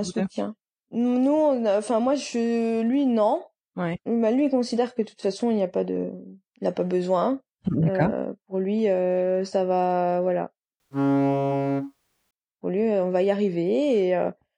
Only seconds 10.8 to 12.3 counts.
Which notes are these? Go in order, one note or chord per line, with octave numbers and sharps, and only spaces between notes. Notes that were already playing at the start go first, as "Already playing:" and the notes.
C#3 C#4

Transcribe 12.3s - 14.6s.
pour lui on va y arriver et euh,